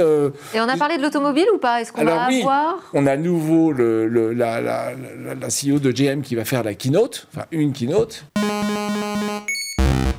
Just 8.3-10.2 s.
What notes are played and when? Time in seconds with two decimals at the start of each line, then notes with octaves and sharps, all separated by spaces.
8.36 G#3
9.48 C#7
9.79 C2